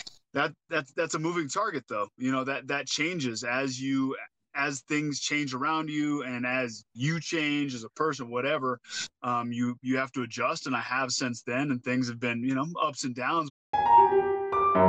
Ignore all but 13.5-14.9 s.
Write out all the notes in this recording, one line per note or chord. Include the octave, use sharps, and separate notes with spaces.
G#5
A#5
G4
G4
D6
F#2